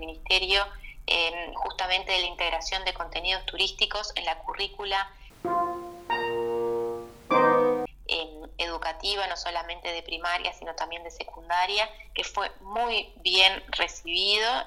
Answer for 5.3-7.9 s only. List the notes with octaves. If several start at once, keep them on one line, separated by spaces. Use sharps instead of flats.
F4
A#2 A#5
B3 D#4 C5 D6